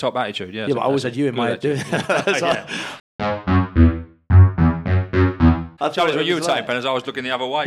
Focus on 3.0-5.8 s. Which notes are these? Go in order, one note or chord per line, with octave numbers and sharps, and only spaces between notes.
G#2
F#2
E2
F#2
E2
F#2
F#2
E2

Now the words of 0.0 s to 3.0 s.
top attitude. Yeah, Yeah, but I always had you in my head doing it. So yeah.